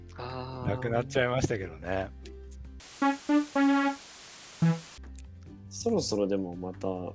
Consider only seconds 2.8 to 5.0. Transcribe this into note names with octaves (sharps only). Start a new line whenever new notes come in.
C#4
D4
C#4
E3